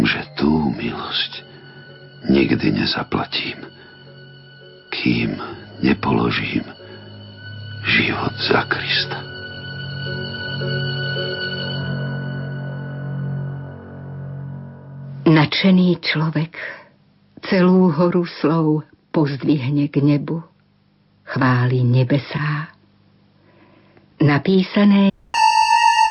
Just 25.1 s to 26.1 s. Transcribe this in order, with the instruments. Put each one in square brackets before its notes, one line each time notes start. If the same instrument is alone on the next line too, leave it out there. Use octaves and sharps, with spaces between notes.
[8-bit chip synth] A5 A#5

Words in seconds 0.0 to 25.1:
že tú milosť nikdy nezaplatím kým nepoložím život za Krista. Načený človek celú horu slov pozdvihne k nebu, chváli nebesá. Napísané